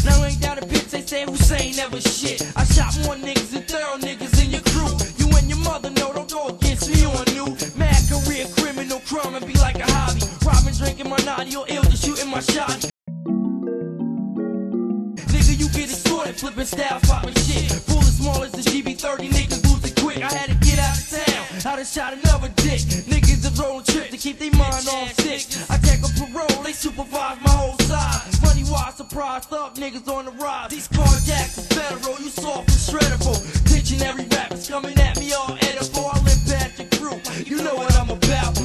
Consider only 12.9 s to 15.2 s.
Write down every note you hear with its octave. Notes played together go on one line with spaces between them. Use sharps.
E3
G3 A#3 E4
C4
F4 A#4
E3
A#3 C#4
G3
A#3 E4 G#4 C#5
G3
A#3 F4
G#3